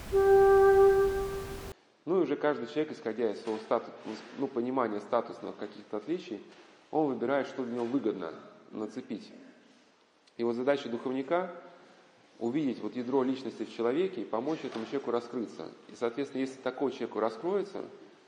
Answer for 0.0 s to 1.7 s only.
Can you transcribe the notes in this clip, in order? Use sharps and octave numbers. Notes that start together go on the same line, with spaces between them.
G4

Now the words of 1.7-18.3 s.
ну и уже каждый человек, исходя из своего статуса, ну, понимания статусных каких-то отличий, он выбирает, что для него выгодно нацепить. Вот задача духовника увидеть вот ядро личности в человеке и помочь этому человеку раскрыться. И, соответственно, если такой человек раскроется,